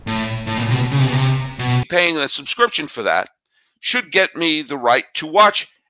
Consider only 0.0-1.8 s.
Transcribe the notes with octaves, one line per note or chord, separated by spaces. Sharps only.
A2
A2
A#2
C3
B2
C#3
C3
B2
C3
B2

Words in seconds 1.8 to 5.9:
paying a subscription for that should get me the right to watch